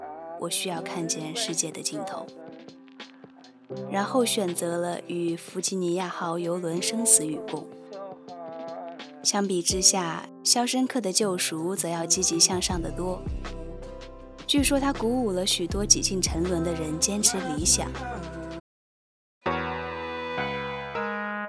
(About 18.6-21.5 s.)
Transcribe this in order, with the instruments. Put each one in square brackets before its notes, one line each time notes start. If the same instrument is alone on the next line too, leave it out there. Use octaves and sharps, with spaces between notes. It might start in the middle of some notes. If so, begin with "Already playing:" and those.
[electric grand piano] E2 [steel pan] F#4 A#4 C#5 [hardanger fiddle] B4
[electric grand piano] C#2 [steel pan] F#5
[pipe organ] G#3 [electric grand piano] A#4 [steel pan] E6